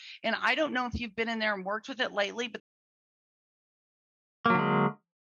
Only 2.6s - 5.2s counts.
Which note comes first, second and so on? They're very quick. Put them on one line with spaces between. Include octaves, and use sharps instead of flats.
A#3 F#3 D3 G#3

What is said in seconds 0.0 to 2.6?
And I don't know if you've been in there and worked with it lately, but